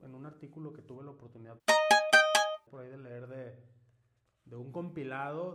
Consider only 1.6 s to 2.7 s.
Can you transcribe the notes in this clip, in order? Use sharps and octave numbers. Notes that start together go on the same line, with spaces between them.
D#5 A#5
G#5
D#5 G5
G#5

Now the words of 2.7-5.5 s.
por ahí de leer de, un compilado